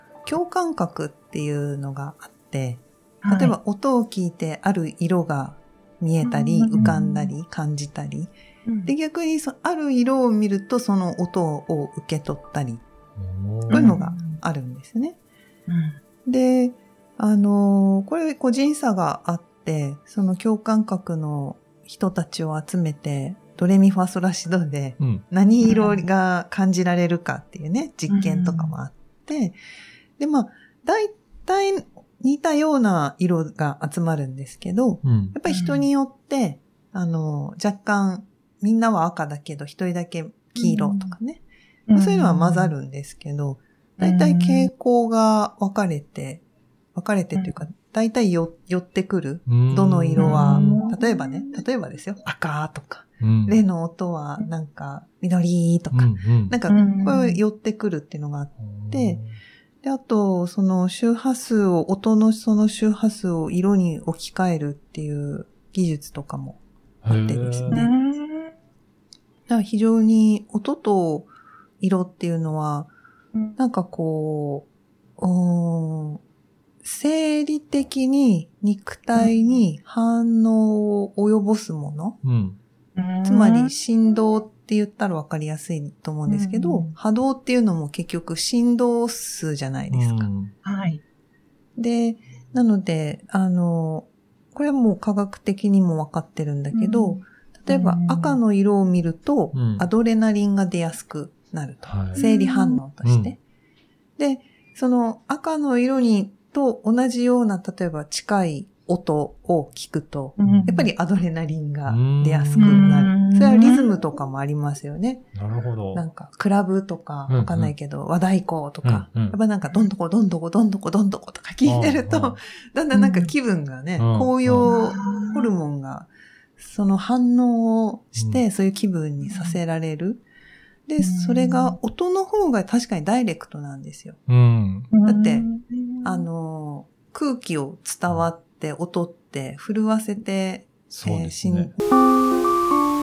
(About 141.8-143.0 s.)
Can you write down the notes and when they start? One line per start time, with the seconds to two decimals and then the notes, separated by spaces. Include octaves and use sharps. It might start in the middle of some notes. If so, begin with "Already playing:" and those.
Already playing: F4 G#4
141.91 C4 D6
142.32 F4
142.45 D6
142.71 D4 C#6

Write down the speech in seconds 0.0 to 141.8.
共感覚っていうのがあって、例えば音を聞いてある色が見えたり、うん浮かんだり、感じたり。はい、で、逆にそある色を見るとその音を受け取ったり、うんそういうのがあるんですね。うん。で、あのーこれ個人差があって、その共感覚の人たちを集めて、ドレミファソラシドでうん。何色が感じられるかっていうね、実験とかもあって、で、まあ、大体似たような色が集まるんですけど、うん。やっぱり人によって、あの、若干、みんなは赤だけど、一人だけ黄色とかね。まあそういうのは混ざるんですけど、大体傾向が分かれて、分かれてというか、大体よ寄ってくる。うん。どの色はうん、例えばね、例えばですよ、赤とか、うん。レの音はなんか緑とか、うんうん。なんか、うん。これ寄ってくるっていうのがあって、で、あと、その周波数を、音のその周波数を色に置き換えるっていう技術とかもあってですね。だから非常に音と色っていうのは、うん。なんかこう、うーん生理的に肉体に反応を及ぼすもの、うん。つまり振動って言ったらわかりやすいと思うんですけど、うん波動っていうのも結局振動数じゃないですか。うんはい。で、なので、あの、これはもう科学的にもわかってるんだけど、うん例えばうん赤の色を見ると、うんアドレナリンが出やすくなると。はい生理反応として。で、その赤の色にと同じような、例えば近い音を聞くと、やっぱりアドレナリンが出やすくなうんる。それはリズムとかもありますよね。なるほど。なんか、クラブとか、わかんないけど、和太鼓とか、やっぱなんか、どんどこどんどこどんどこどんどことか聞いてると、だんだんなんか気分がね、うん高揚ホルモンが、その反応をして、うんそういう気分にさせられる。で、うんそれが音の方が確かにダイレクトなんですよ。うん。だってうんあ、の、空気を伝わって、音って、震わせて、そうですしねん。